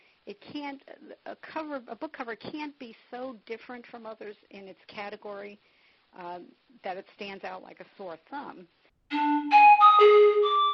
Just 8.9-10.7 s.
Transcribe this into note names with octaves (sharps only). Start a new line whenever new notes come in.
D4
G#5
D#6
G#4
D6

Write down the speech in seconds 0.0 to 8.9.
It can't a cover a book cover can't be so different from others in its category um, that it stands out like a sore thumb.